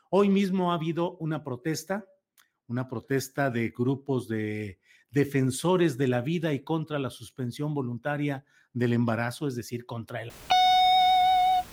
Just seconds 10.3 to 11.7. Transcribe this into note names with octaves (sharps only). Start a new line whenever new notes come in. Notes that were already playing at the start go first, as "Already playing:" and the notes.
F#5